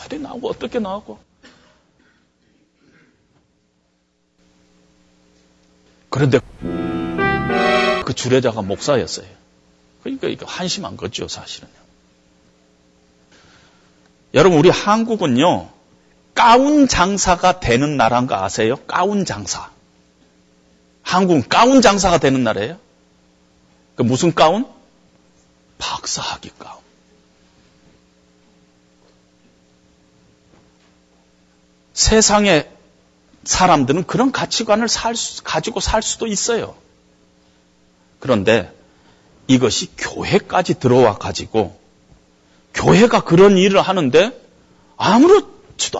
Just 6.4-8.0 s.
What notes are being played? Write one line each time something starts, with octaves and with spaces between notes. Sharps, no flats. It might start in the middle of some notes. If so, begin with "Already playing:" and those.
B1 F2 F3 B3 E4
C#2 B2 G4
F#3 A#3 F#4 G4 D5 D#5 C#6 E6